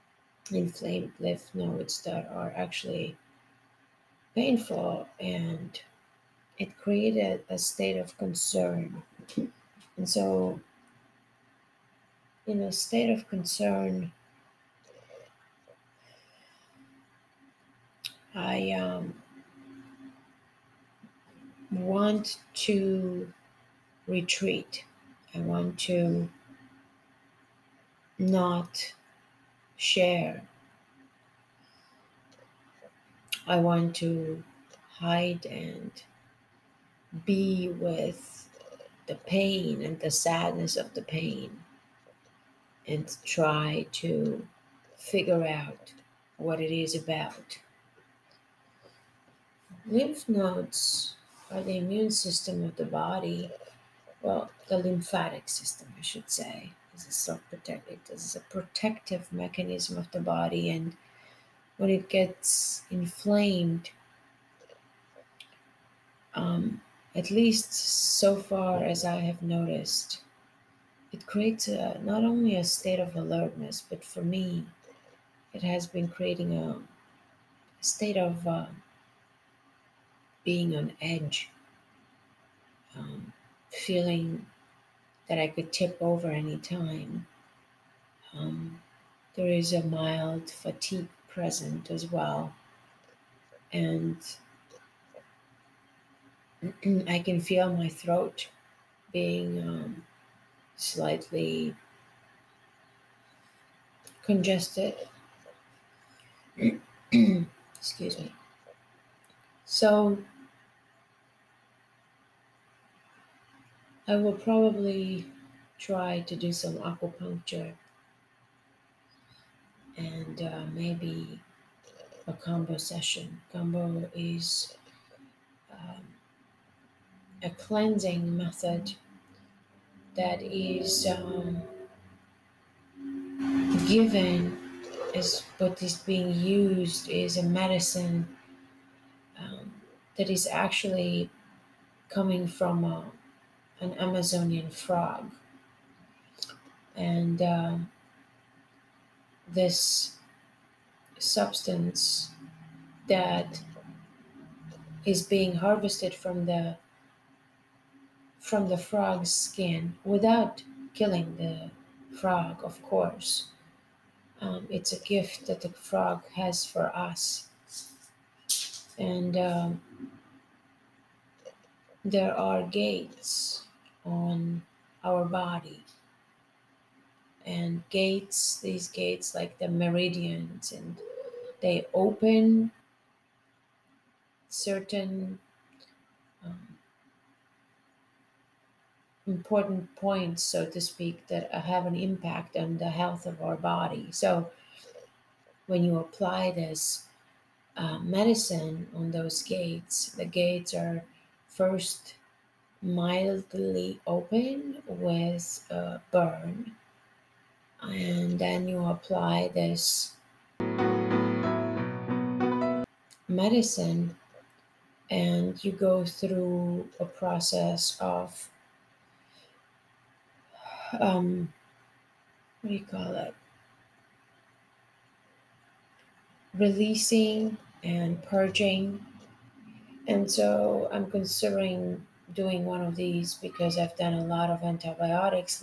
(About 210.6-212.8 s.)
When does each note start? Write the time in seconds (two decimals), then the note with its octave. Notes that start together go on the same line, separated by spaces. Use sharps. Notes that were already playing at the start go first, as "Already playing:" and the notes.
Already playing: A2 F#3 B3
210.78 A2 F#3 B3 F#4
211.10 A2 F#3 B3
211.43 A2 F#3 B3 E4
211.76 B2 F#3 B3
212.08 B2 F#3 B3
212.40 B2 B3 F#4
212.52 B4
212.61 E5